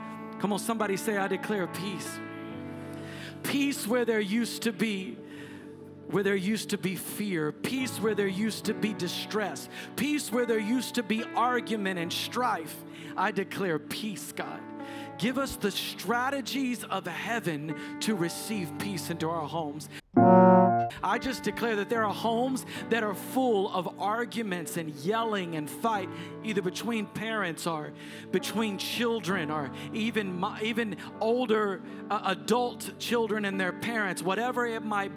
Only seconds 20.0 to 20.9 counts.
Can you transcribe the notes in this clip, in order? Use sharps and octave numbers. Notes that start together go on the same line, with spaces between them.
A#2 F#3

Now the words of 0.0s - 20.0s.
Come on, somebody say, I declare peace. Peace where there used to be where there used to be fear, peace where there used to be distress, peace where there used to be argument and strife. I declare peace, God. Give us the strategies of heaven to receive peace into our homes.